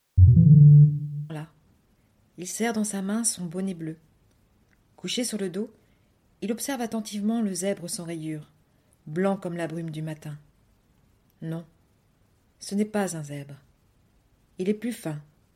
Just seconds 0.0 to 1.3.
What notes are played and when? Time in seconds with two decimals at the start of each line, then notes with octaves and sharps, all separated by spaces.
0.17 F#2
0.27 B2
0.36 E3
0.46 D3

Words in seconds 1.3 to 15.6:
là. Il serre dans sa main son bonnet bleu. Couché sur le dos, il observe attentivement le zèbre sans rayures, blanc comme la brume du matin. Non, ce n'est pas un zèbre. Il est plus fin,